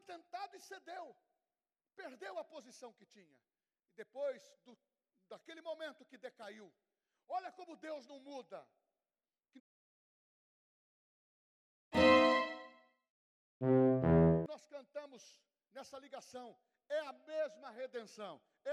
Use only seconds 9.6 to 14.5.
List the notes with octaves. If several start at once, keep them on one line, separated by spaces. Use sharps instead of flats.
B3 D#4 C5 E5 C6
C3
E2